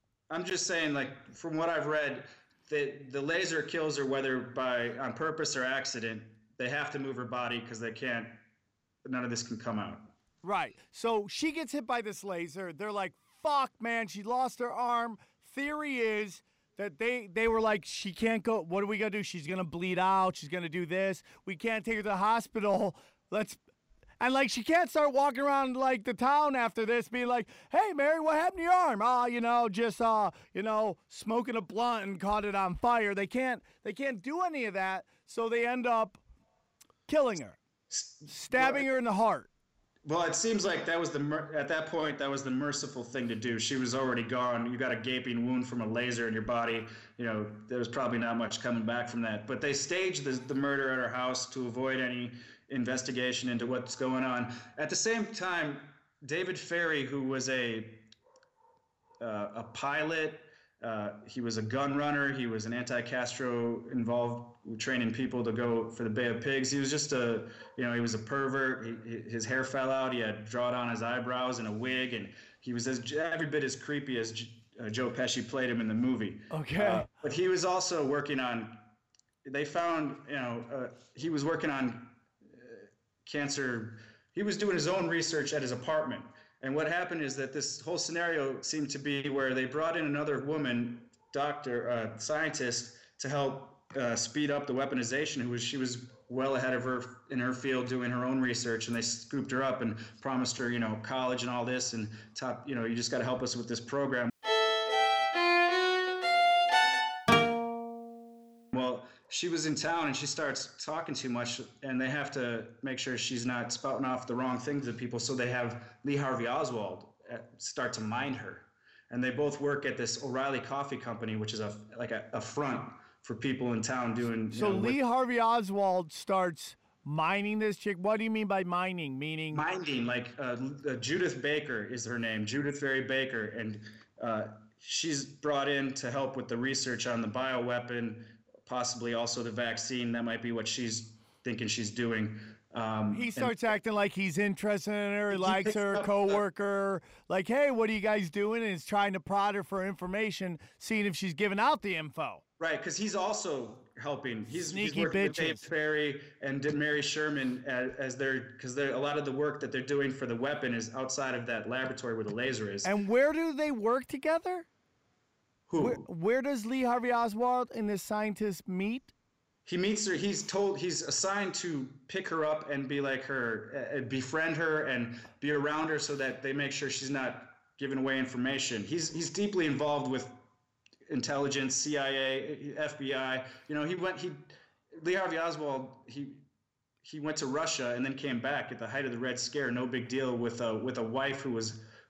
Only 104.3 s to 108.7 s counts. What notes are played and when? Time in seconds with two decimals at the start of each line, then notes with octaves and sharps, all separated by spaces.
104.44 A4 E5
104.89 E5 G5
105.33 F4
105.70 F#4
106.22 F5
106.71 F#5 A5
107.28 A#3 A#4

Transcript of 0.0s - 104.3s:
I'm just saying, like from what I've read, the the laser kills her whether by on purpose or accident. They have to move her body because they can't. None of this can come out. Right. So she gets hit by this laser. They're like, fuck, man, she lost her arm. Theory is that they they were like, she can't go. What are we gonna do? She's gonna bleed out. She's gonna do this. We can't take her to the hospital. Let's and like she can't start walking around like the town after this, being like, "Hey, Mary, what happened to your arm? Ah, you know, just uh, you know, smoking a blunt and caught it on fire." They can't they can't do any of that, so they end up killing her, stabbing her in the heart. Well, it seems like that was the at that point that was the merciful thing to do. She was already gone. You got a gaping wound from a laser in your body. You know there was probably not much coming back from that. But they staged the, the murder at her house to avoid any investigation into what's going on. At the same time, David Ferrie, who was a uh, a pilot. Uh, he was a gun runner. He was an anti-Castro involved training people to go for the Bay of Pigs. He was just a, you know, he was a pervert. He, his hair fell out. He had drawed on his eyebrows and a wig, and he was as every bit as creepy as J- uh, Joe Pesci played him in the movie. Okay. Uh, but he was also working on. They found, you know, uh, he was working on cancer. He was doing his own research at his apartment. And what happened is that this whole scenario seemed to be where they brought in another woman, doctor, uh, scientist, to help uh, speed up the weaponization. Who was she was well ahead of her in her field, doing her own research, and they scooped her up and promised her, you know, college and all this, and top, you know, you just got to help us with this program.